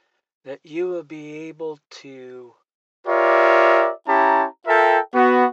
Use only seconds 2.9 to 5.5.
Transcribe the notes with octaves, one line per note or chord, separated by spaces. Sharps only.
F4 G4 A#4 C#5 D5 E5
C#4 E4 G4 A5 A#5
F4 A4 A#4 E5 G5
B3 F#4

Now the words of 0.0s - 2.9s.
that you will be able to